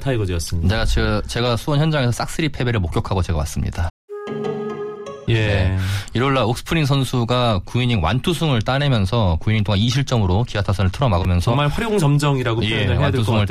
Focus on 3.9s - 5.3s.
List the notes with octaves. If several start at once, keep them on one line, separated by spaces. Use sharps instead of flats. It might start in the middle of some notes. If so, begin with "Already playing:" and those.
G#4
D2 C3
D3 G3 A3
F4
C#5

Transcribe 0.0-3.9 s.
타이거즈였습니다. 제가, 제가 수원 현장에서 싹쓸이 패배를 목격하고 제가 왔습니다.